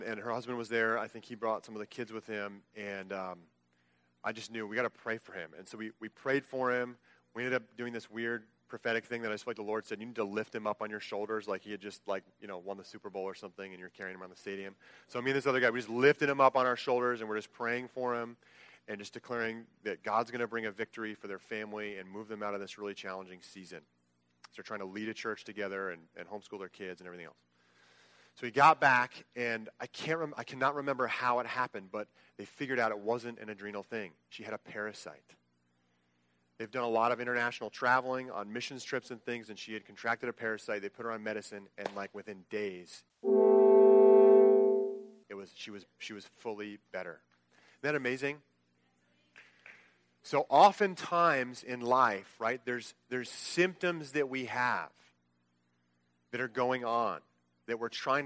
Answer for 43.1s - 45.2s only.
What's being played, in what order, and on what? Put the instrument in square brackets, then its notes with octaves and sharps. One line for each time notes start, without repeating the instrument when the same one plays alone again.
[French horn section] A3 B3 G4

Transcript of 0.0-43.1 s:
and, her husband was there. I think he brought some of the kids with him, and um, I just knew we got to pray for him. And so we, we prayed for him. We ended up doing this weird prophetic thing that I just feel like the Lord said, you need to lift him up on your shoulders like he had just like, you know, won the Super Bowl or something and you're carrying him around the stadium. So me and this other guy, we just lifted him up on our shoulders and we're just praying for him and just declaring that God's going to bring a victory for their family and move them out of this really challenging season. So they're trying to lead a church together and, and homeschool their kids and everything else. So he got back, and I can't rem- I cannot remember how it happened, but they figured out it wasn't an adrenal thing. She had a parasite. They've done a lot of international traveling on missions trips and things, and she had contracted a parasite. They put her on medicine, and like within days,